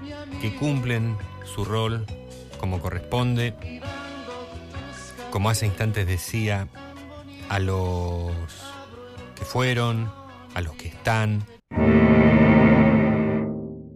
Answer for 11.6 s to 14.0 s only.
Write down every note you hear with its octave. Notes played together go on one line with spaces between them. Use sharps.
D#2 A2 C3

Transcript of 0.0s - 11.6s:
que cumplen su rol como corresponde. Como hace instantes decía, a los fueron, a los que están,